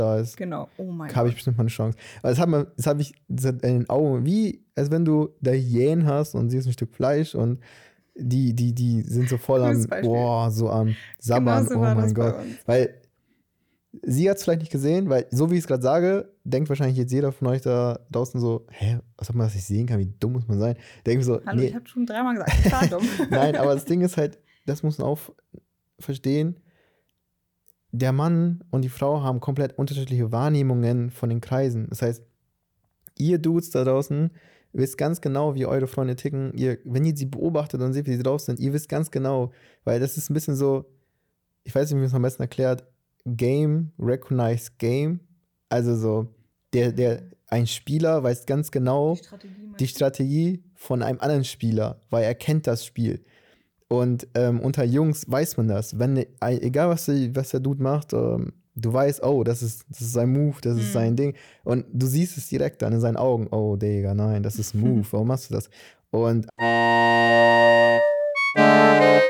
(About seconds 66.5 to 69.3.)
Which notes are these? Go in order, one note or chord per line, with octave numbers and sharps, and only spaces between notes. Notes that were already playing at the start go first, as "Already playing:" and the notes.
A#2 A#5
D5
C#6
D3 G#3 A3 G4
D#4 C5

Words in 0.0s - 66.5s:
da ist, Genau, oh mein habe Gott. ich bestimmt mal eine Chance. Aber das habe das hab ich das hat in den Augen, wie als wenn du da Hyänen hast und sie ist ein Stück Fleisch und die, die, die sind so voll am, boah, so am Sabbern, Genauso oh war mein Gott. Weil sie hat es vielleicht nicht gesehen, weil so wie ich es gerade sage, denkt wahrscheinlich jetzt jeder von euch da draußen so, hä, was hat man das nicht sehen kann, wie dumm muss man sein? Denke ich so, Hallo, nee, ich habe schon dreimal gesagt, klar dumm. Nein, aber das Ding ist halt, das muss man auch verstehen. Der Mann und die Frau haben komplett unterschiedliche Wahrnehmungen von den Kreisen. Das heißt, ihr Dudes da draußen wisst ganz genau, wie eure Freunde ticken. Ihr, wenn ihr sie beobachtet und seht, wie sie drauf sind, ihr wisst ganz genau, weil das ist ein bisschen so, ich weiß nicht, wie man es am besten erklärt, Game, Recognize Game. Also so, der, der, ein Spieler weiß ganz genau, Strategie die Strategie von einem anderen Spieler, weil er kennt das Spiel. Und ähm, unter Jungs weiß man das. Wenn, egal was, der, was der Dude macht, ähm, du weißt, oh, das ist, das ist sein Move, das ist mhm. sein Ding. Und du siehst es direkt dann in seinen Augen. Oh, Digga, nein, das ist Move. Warum machst du das? Und